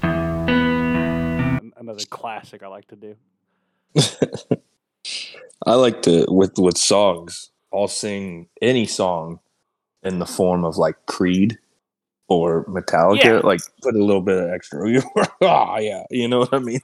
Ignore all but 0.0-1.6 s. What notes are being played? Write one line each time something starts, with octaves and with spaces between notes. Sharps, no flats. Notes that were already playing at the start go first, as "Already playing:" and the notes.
E2
B3
E2
C3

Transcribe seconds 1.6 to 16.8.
another classic I like to do. I like to with with songs. I'll sing any song in the form of like Creed or Metallica. Yeah. Like put a little bit of extra. Ah, yeah, you know what I mean.